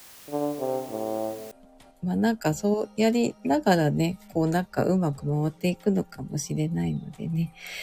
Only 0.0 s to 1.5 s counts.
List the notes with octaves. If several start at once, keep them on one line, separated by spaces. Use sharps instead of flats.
D3
C3
A2